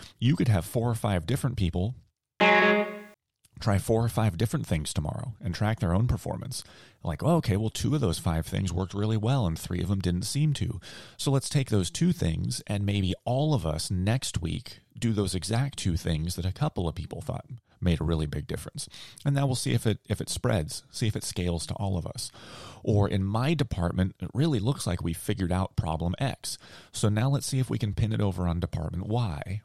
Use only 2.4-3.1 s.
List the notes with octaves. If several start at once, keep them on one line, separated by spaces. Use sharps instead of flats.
F#3 G#3
G#3